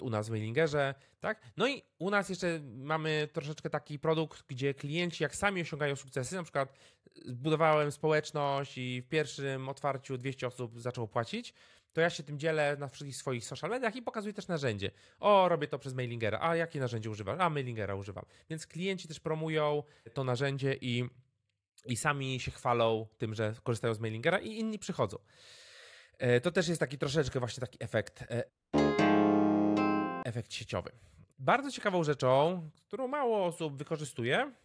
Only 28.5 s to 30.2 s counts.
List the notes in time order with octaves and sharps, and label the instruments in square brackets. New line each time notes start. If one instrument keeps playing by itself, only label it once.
[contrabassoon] D2 [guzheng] F4 G#4
[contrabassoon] G#2 [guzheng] F3 G3 A3
[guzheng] C4